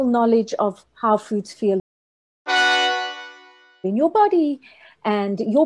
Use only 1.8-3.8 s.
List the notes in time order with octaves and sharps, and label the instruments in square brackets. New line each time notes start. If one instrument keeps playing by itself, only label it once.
[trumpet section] D4 F#4 B4 F#5